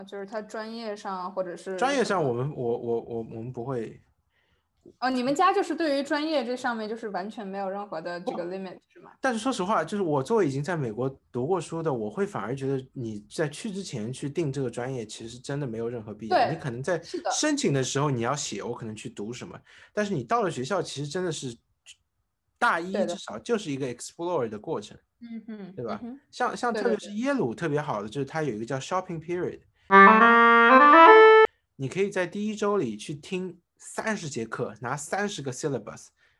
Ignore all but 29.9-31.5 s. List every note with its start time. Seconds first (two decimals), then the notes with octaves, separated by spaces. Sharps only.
29.92 G3
30.07 A3
30.21 A#3
30.70 C4
30.79 D4
30.94 E4
31.07 A4